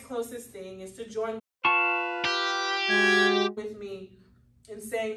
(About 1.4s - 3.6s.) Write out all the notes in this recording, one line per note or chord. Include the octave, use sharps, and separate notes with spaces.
F4 B4 A5 C#6
G4
G#3 F#4 G#6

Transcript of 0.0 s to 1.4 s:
closest thing is to join